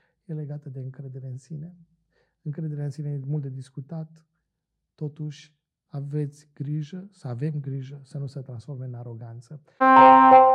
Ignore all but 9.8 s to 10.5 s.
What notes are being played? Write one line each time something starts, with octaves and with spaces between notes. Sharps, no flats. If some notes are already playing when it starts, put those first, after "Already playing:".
Already playing: C4
C5 G5 A#5
C5 G5 C6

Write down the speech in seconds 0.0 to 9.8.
e legată de încredere în sine. Încrederea în sine e mult de discutat, totuși aveți grijă, să avem grijă să nu se transforme în aroganță.